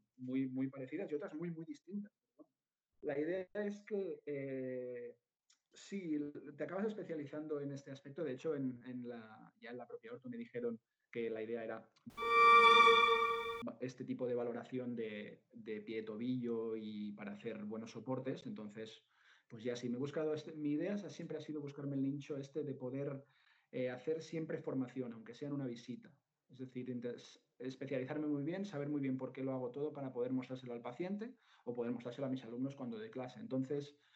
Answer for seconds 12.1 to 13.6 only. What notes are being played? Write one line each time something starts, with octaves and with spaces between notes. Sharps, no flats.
A#4 D6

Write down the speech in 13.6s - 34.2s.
este tipo de valoración de, de pie-tobillo y para hacer buenos soportes. Entonces, pues ya sí, me he buscado, este, mi idea siempre ha sido buscarme el nicho este de poder eh, hacer siempre formación, aunque sea en una visita. Es decir, especializarme muy bien, saber muy bien por qué lo hago todo para poder mostrárselo al paciente o poder mostrárselo a mis alumnos cuando de clase. Entonces,